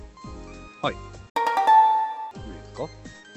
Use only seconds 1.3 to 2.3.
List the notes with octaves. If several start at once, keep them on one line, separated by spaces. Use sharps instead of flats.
A#4
A#4
G4
A5